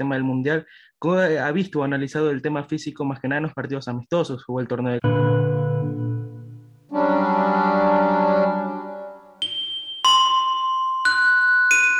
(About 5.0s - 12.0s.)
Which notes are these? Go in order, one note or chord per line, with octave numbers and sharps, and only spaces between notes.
A#2 D3 B4
F#3 G3 C#4 D4
G7
C6
F#6
D#7